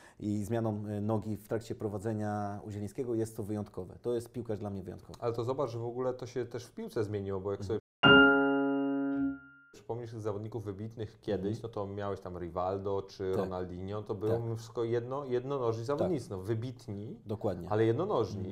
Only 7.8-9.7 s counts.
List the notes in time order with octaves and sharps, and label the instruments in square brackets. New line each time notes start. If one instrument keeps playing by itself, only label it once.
[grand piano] C#3 F6 F7